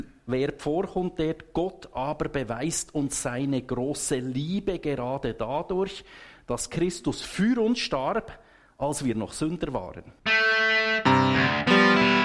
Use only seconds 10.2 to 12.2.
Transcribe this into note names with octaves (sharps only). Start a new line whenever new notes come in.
A3
G2 C3 A#5
D2
F3 G3 B3
B2 E4